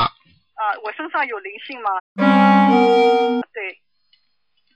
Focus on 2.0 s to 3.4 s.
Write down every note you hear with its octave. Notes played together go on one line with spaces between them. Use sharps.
G3 C4 C#4
B3 A#4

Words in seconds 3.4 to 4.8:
对，